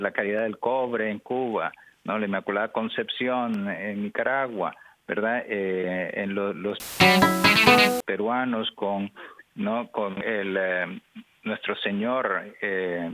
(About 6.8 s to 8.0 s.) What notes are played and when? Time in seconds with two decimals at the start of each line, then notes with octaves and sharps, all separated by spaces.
7.00 F#3 G3
7.22 E4
7.44 G#3 E4
7.56 A3
7.67 A3 B3
7.78 G#3